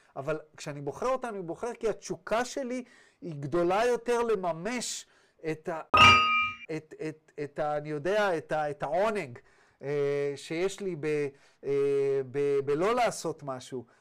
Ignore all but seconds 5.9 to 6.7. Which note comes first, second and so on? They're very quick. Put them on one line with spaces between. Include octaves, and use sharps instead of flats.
D#6 E7 F7 D7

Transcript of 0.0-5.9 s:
אבל כשאני בוחר אותן, אני בוחר כי התשוקה שלי היא גדולה יותר לממש את ה...